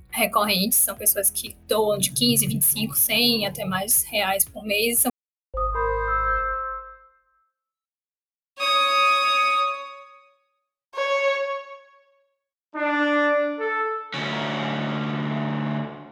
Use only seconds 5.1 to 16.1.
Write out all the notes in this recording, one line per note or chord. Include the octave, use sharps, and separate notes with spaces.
G#1 C5 D#6
A#4 C5 B5
E6
C#5 D#6
C#5
D4
A4
D2 C#4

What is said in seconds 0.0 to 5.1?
recorrentes, são pessoas que doam de 15, 25, 100 até mais reais por mês, são